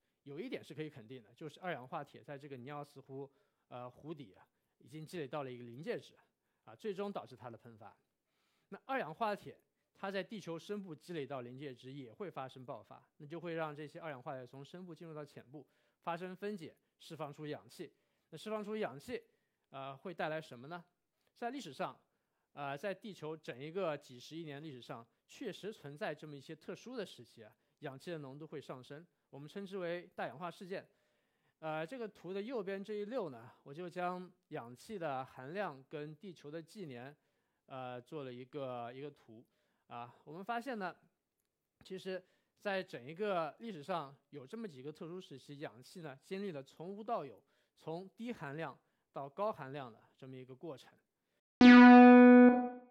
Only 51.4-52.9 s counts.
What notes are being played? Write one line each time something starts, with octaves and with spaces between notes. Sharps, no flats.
B3